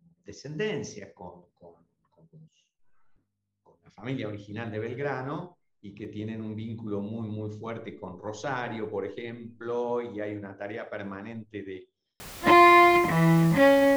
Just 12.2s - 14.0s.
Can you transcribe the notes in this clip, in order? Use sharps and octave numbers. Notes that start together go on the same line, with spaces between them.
F4
E3
C#4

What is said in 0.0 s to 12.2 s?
descendencia con, con, la familia original de Belgrano y que tienen un vínculo muy, muy fuerte con Rosario, por ejemplo, y hay una tarea permanente de,